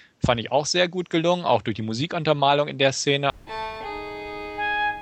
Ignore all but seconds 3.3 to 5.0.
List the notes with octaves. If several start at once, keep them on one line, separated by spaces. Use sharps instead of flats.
A3 A5
D#4 G#4
G#5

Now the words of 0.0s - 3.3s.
Fand ich auch sehr gut gelungen, auch durch die Musikuntermalung in der Szene.